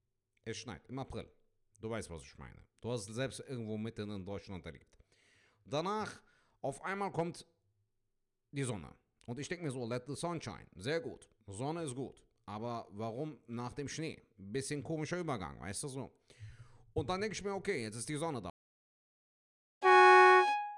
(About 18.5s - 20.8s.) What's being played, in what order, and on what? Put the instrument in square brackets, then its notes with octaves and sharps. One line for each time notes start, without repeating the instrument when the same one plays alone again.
[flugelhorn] F#4 [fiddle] G#5